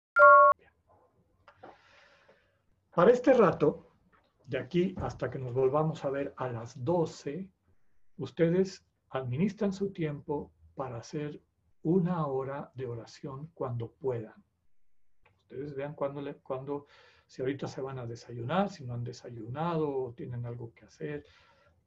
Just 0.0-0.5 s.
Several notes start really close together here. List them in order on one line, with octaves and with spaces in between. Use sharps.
F6 D5 C#6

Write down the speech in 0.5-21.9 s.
Para este rato, de aquí hasta que nos volvamos a ver a las 12, ustedes administran su tiempo para hacer una hora de oración cuando puedan. Ustedes vean cuando, cuando, si ahorita se van a desayunar, si no han desayunado o tienen algo que hacer,